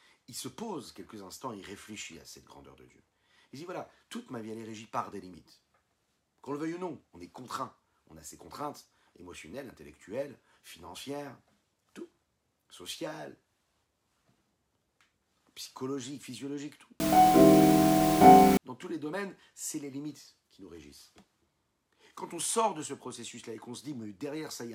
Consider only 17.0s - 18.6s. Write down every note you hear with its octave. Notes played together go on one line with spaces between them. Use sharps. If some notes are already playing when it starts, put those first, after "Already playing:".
Already playing: D#3 G3 C4 E4
F#5
D#3 G3 C4 E4
F2 D3 G3 C4 F4 F#5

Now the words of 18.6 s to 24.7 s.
Dans tous les domaines, c'est les limites qui nous régissent. Quand on sort de ce processus-là et qu'on se dit, mais derrière ça, il y